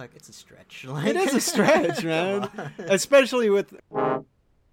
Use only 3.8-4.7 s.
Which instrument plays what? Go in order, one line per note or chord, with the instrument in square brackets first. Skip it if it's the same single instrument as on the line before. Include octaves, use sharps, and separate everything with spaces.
[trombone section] D2 C3 D#3 G#3